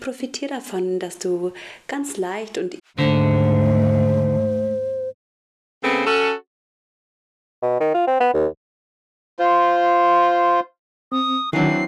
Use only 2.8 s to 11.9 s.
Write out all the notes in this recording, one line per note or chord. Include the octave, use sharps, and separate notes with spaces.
D#2 G#2 D3 A3 C5
C#3 A3 B3 C4
C#4 F#4 A4
B2
D#3
F4
C4
B3
D#2
F4 C5
C4 D#6
D#3 E3 F#3 C4 D4 F#4 C7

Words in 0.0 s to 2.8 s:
profitiere davon, dass du ganz leicht und